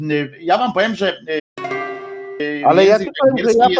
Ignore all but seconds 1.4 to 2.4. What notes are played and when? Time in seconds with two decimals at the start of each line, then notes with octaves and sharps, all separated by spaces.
1.58 F#4
1.64 F5
1.71 G4